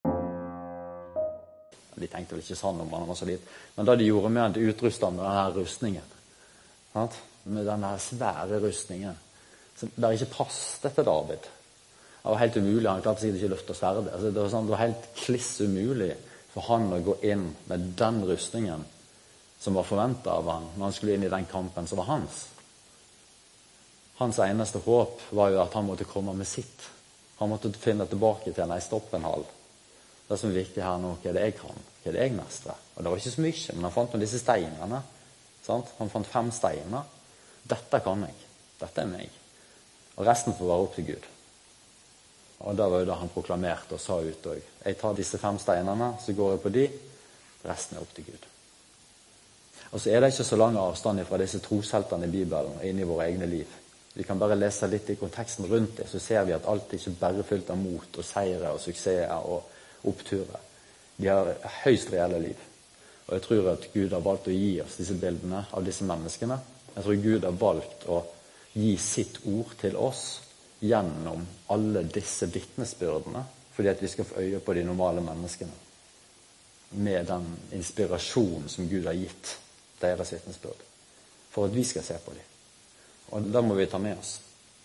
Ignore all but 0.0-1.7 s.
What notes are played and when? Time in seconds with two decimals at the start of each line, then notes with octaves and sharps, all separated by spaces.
0.05 F2
1.16 D#5